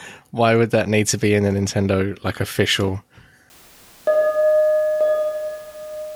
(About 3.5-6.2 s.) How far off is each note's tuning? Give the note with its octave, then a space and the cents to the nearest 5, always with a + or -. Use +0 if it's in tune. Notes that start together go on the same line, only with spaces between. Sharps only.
D#5 -20
D#5 -25